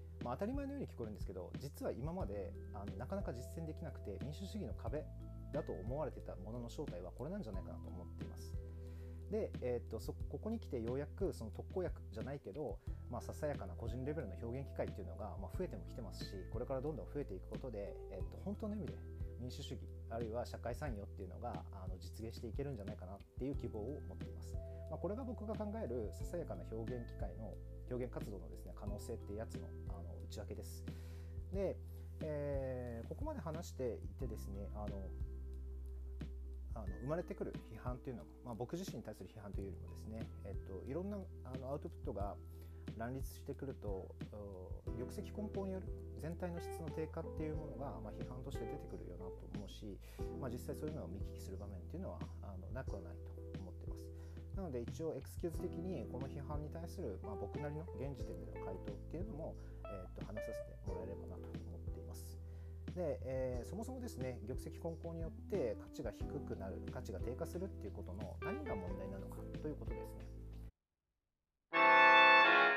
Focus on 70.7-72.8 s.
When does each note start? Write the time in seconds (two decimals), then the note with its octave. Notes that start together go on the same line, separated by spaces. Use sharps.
71.74 G2 E3 C4 C#5 A5
72.43 D#3 E3 G#3 C#4 F4 F#4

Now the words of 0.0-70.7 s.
まあ、当たり前のように聞こえるんですけど実は今まであのなかなか実践できなくて民主主義の壁だと思われてたものの正体はこれなんじゃないかなと思っています。で、えー、とそここに来てようやくその特効薬じゃないけど、まあ、ささやかな個人レベルの表現機会っていうのが、まあ、増えてもきてますしこれからどんどん増えていくことで、えー、と本当の意味で民主主義あるいは社会参与っていうのがあの実現していけるんじゃないかなっていう希望を持っています。まあ、これが僕が考えるささやかな表現機会の表現活動のですね可能性っていうやつのあの内訳です。で、えー、ここまで話していてですねあのあの生まれてくる批判というのは、まあ、僕自身に対する批判というよりもですね、えっと、いろんなあのアウトプットが乱立してくると玉石混交による全体の質の低下っていうものが、まあ、批判として出てくるよなと思うし、まあ、実際そういうのを見聞きする場面っていうのはあのなくはないと思ってます。なので一応エクスキューズ的にこの批判に対する、まあ、僕なりの現時点での回答っていうのも、えー、っと話させてもらえればなと思っています。で、えー、そもそもですね玉石混交によって価値が低くなる価値が低下するっていうことの何が問題なのかということですね。